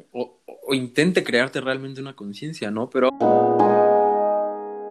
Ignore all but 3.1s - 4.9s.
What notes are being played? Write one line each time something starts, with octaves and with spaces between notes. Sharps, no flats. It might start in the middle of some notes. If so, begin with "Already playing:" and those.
Already playing: C#4
A#2 G#3 B3 D#4
G#3 D#4 G#4